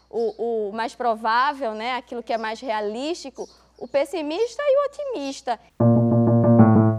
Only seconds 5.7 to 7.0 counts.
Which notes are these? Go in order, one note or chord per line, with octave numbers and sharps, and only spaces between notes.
A#2
A#2
A#2
A#2
A#2
A2
A2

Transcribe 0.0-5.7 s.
O, o mais provável, né? Aquilo que é mais realístico, o pessimista e o otimista.